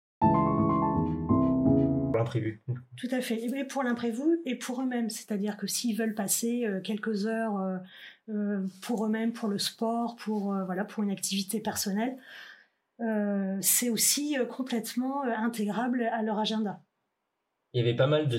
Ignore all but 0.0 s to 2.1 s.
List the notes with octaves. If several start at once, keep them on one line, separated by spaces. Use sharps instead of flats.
C#2 C#3 E3 A5
C6
C#6
C#2 C#3 E3 C#6
C6
A5
E2 D#3
C2 C3 E3 C6
E2 C#3 E3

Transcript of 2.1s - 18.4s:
l'imprévu. Tout à fait. Et pour l'imprévu et pour eux-mêmes. C'est-à-dire que s'ils veulent passer euh, quelques heures euh, euh, pour eux-mêmes, pour le sport, pour voilà, pour une activité personnelle, c'est aussi complètement intégrable à leur agenda. Il y avait pas mal de